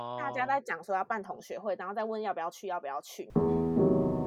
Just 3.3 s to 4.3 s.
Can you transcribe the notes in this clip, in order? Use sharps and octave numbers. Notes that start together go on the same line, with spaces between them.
E2
C3 D#3 F#3